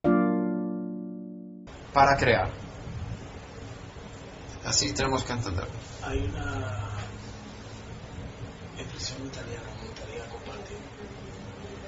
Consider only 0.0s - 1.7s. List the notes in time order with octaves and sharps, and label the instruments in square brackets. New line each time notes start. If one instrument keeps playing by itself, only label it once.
[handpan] F#3 A#3 D4 F4 D5 F5